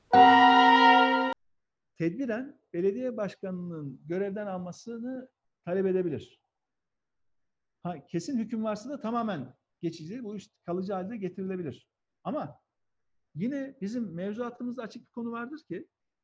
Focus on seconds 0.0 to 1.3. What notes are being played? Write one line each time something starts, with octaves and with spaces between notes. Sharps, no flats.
C4 G4 A#4 F#5 A#5 B5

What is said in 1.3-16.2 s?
tedbiren belediye başkanının görevden almasını talep edebilir. Ha, kesin hüküm varsa da tamamen geçici, bu iş kalıcı halde getirilebilir. Ama yine bizim mevzuatımızda açık bir konu vardır ki